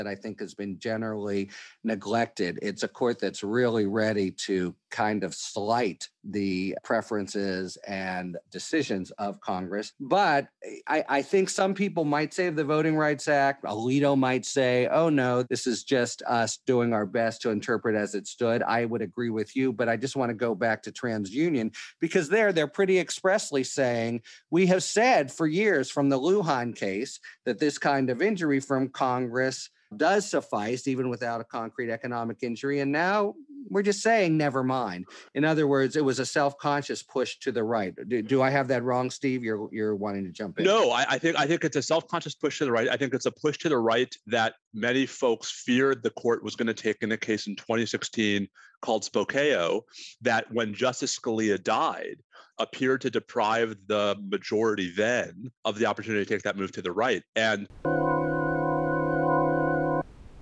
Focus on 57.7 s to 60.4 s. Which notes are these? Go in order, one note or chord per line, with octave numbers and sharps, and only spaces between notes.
D#3 C#4 F4 B4 C5 F#5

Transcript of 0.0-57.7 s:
that I think has been generally neglected. It's a court that's really ready to kind of slight the preferences and decisions of Congress. But I, I, think some people might say the Voting Rights Act, Alito might say, oh no, this is just us doing our best to interpret as it stood. I would agree with you, but I just want to go back to TransUnion because there they're pretty expressly saying, we have said for years from the Lujan case that this kind of injury from Congress does suffice even without a concrete economic injury. And now we're just saying never mind. In other words, it was a self-conscious push to the right. Do, do I have that wrong, Steve? You're you're wanting to jump in? No, I, I think I think it's a self-conscious push to the right. I think it's a push to the right that many folks feared the court was going to take in a case in 2016 called Spokeo that when Justice Scalia died, appeared to deprive the majority then of the opportunity to take that move to the right. And